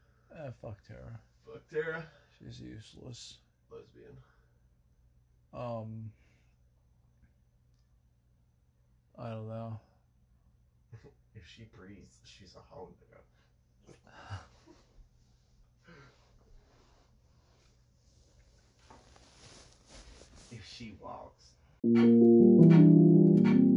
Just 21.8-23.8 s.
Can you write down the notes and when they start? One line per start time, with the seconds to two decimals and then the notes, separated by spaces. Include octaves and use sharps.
21.84 A#2
22.02 A#3
22.21 F4
22.39 G3
22.58 E3
22.77 D4
22.96 F4
23.14 G3
23.33 A#2
23.52 C4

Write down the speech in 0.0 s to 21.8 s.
Eh, fuck Tara. Fuck Tara. She's useless. Lesbian. Um. I don't know. If she breathes, she's a nigga. If she walks,